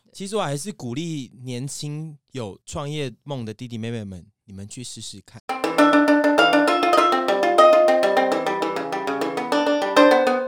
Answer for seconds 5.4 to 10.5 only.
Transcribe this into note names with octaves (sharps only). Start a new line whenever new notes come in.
C4
E3
D4 E5
D4
D4
D4
E3 F5
D4
F4 E5
F4
D#5
F4 E5
C4
G3
F4
C4 D#5
F4
C4
G3
C4
E3
G3
E3
C#3
G3
C#3
E3
B3
D4
D4
G3
D4 C5
B3
B3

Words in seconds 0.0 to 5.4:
其实我还是鼓励年轻有创业梦的弟弟妹妹们，你们去试试看。